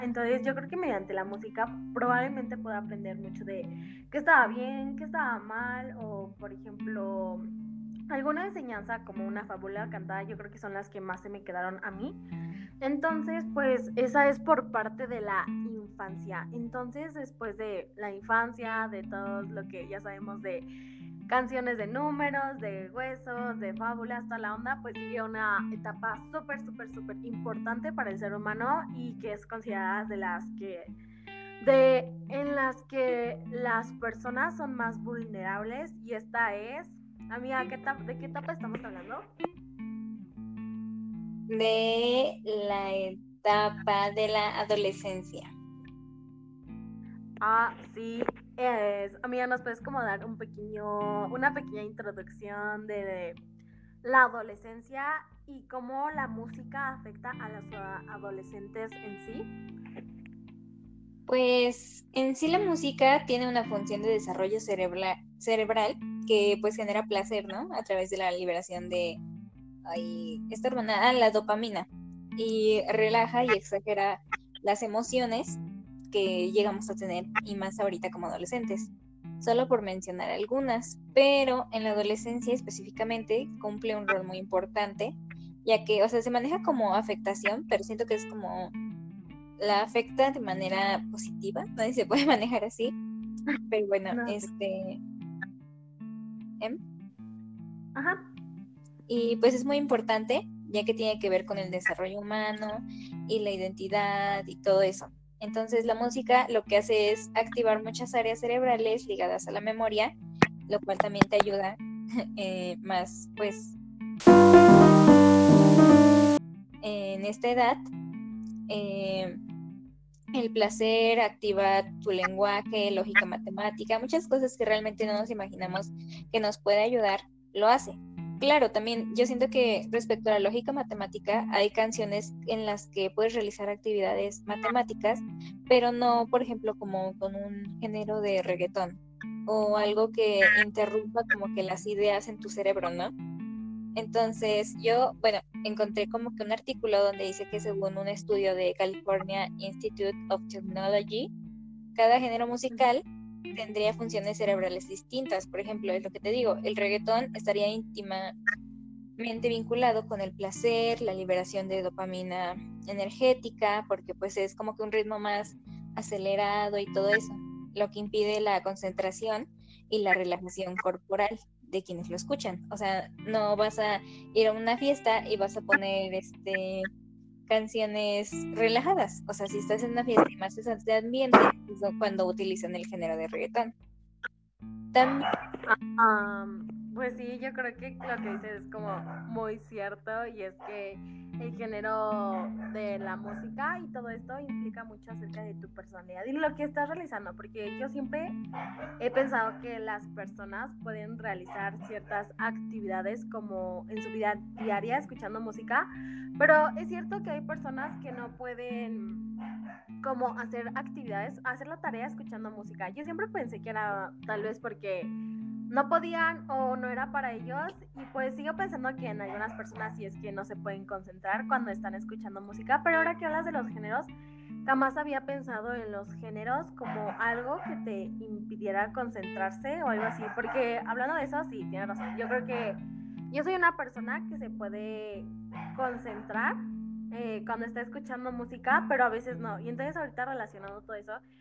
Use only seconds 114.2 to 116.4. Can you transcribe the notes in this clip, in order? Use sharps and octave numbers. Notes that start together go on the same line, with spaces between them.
G2 F4
F4
D#3 G3
D#4
G2 D4
D#3 G3
D#4
G#2 D4